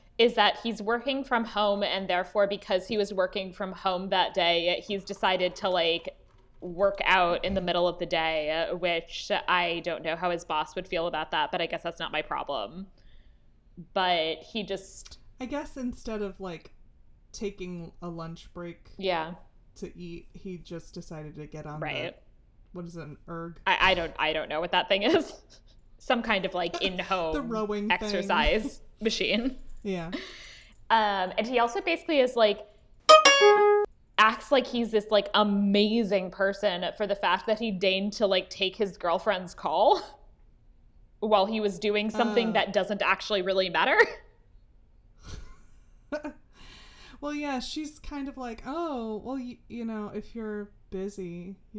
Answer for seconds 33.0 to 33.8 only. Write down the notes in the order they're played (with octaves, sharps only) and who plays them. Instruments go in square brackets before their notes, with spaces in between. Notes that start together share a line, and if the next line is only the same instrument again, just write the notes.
[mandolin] D#5
C#5
[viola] G#4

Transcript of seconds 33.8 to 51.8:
acts like he's this like amazing person for the fact that he deigned to like take his girlfriend's call while he was doing something Oh. that doesn't actually really matter. Well, yeah, she's kind of like, oh, well, you, you know, if you're busy, you